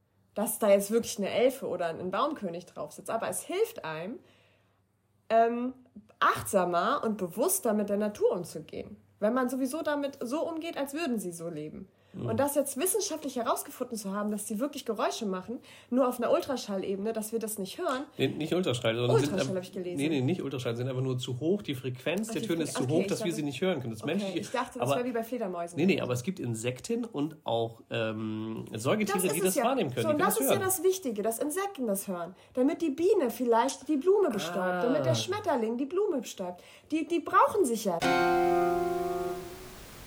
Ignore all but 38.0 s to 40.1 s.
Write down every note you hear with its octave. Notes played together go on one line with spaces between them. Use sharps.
F3 C4 F#4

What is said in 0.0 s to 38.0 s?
dass da jetzt wirklich eine Elfe oder ein Baumkönig drauf sitzt, aber es hilft einem, ähm, achtsamer und bewusster mit der Natur umzugehen. Wenn man sowieso damit so umgeht, als würden sie so leben. Mhm. Und das jetzt wissenschaftlich herausgefunden zu haben, dass die wirklich Geräusche machen, nur auf einer Ultraschallebene, dass wir das nicht hören. Nee, nicht Ultraschall, sondern Ultraschall habe ich gelesen. Nee, nee, nicht Ultraschall, sind einfach nur zu hoch, die Frequenz Ach, der Töne ist zu okay, hoch, dass wir sie nicht hören können. Das okay, menschliche, ich dachte, das wäre wie bei Fledermäusen. Nee, nee, aber es gibt Insekten und auch ähm, Säugetiere, das die das ja. wahrnehmen können. So, und das, das ist ja das Wichtige, dass Insekten das hören. Damit die Biene vielleicht die Blume bestäubt, ah. damit der Schmetterling die Blume bestäubt. Die, die brauchen sich ja.